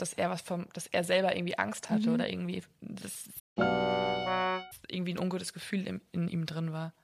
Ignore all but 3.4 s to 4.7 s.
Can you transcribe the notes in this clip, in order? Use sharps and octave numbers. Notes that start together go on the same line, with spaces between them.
B1 G2 D5 F#5 F6
F#3